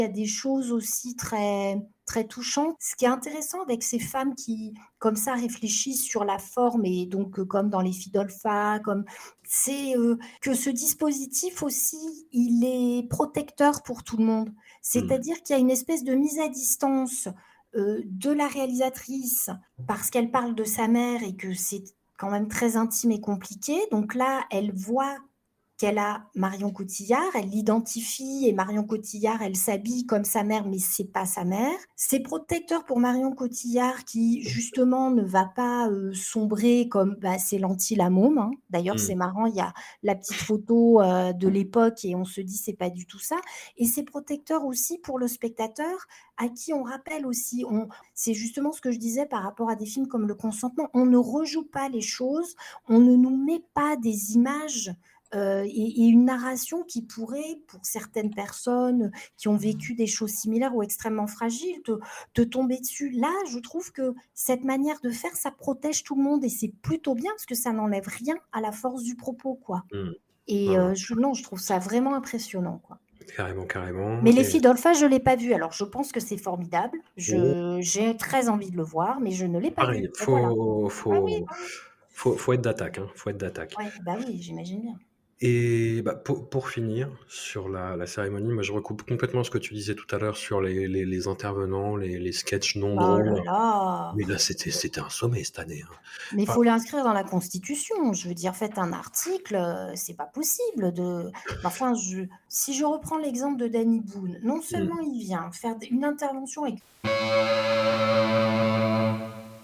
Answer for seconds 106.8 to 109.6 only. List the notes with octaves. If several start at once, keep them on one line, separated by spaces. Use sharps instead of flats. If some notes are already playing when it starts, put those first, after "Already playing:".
A2 C#5